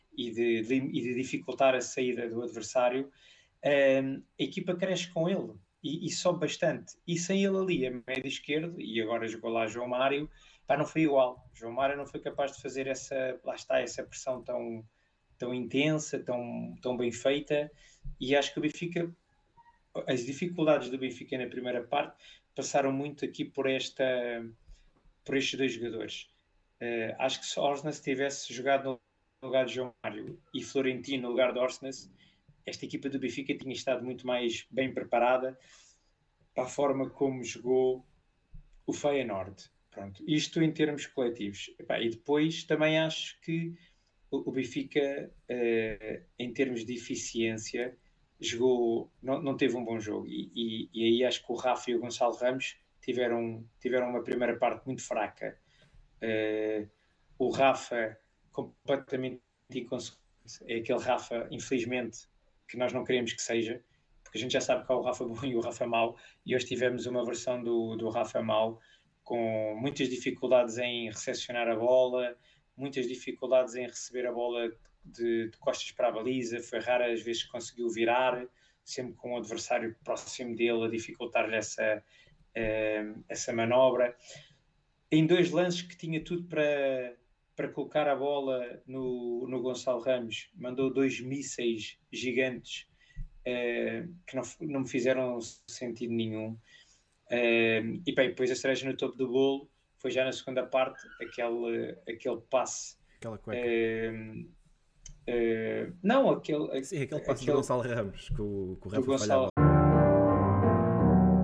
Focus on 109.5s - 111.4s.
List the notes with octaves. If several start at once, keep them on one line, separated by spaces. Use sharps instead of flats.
D#2 D3 F3
A2 E3 G3 A#3 D4
A1 G2 D#3 G3 C4
A#2 F3 A3
D#2 D#3 F#3 B3